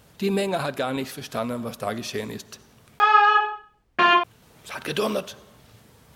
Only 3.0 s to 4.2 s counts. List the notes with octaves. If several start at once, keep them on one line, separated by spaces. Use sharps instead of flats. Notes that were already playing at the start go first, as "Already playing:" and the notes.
Already playing: G#4
F4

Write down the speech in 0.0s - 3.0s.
Die Menge hat gar nicht verstanden, was da geschehen ist.